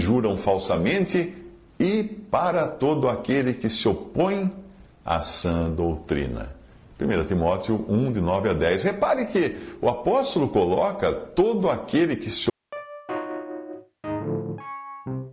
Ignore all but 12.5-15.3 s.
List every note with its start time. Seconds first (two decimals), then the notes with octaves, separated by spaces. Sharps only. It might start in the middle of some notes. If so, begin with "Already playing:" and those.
12.72 D5
13.09 D#4 F4 F#4 C#5 D#5
14.04 D#2 G#2 D#4 G#4 D#5 A#5
14.20 A2 D3 F3
14.58 G#5 C#6
15.06 C2 C3